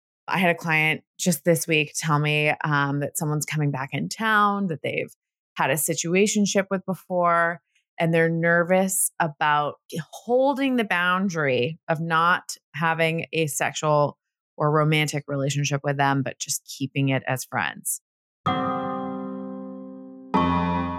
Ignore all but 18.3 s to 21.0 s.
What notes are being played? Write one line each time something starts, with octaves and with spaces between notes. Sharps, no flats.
G3 C4 F#5 D6 D#6
F2 A5 C#6